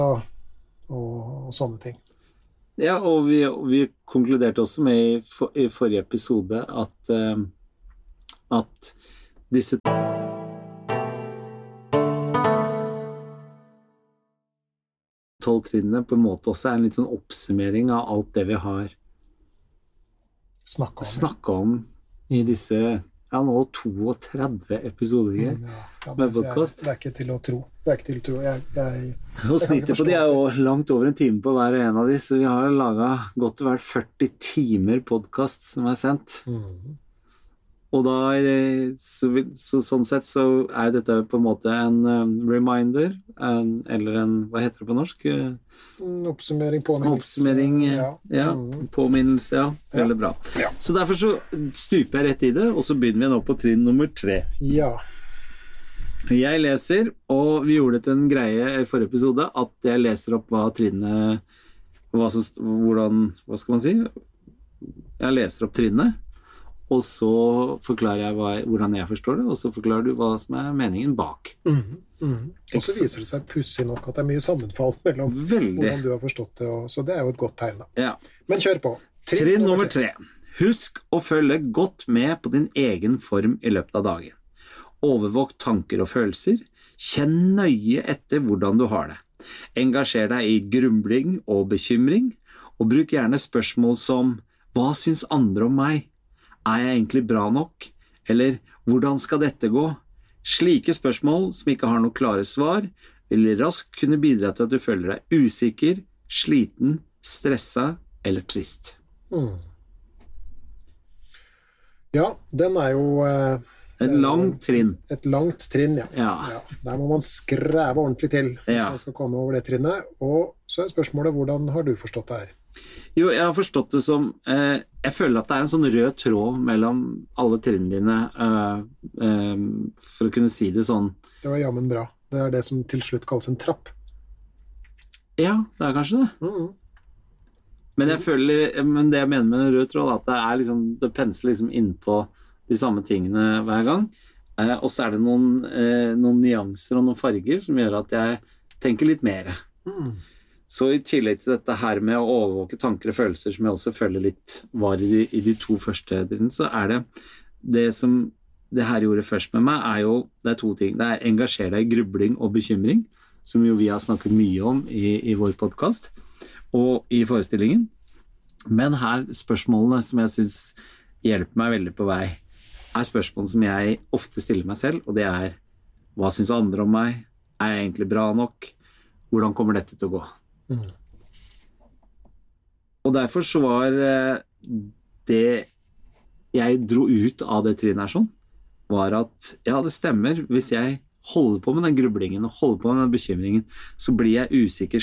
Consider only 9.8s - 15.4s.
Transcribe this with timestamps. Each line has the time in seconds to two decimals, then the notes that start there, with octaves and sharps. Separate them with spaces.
9.85 A2 E3 G3 E4
10.89 B2 A3 G4
11.93 D3 A3
12.34 B3
12.44 A3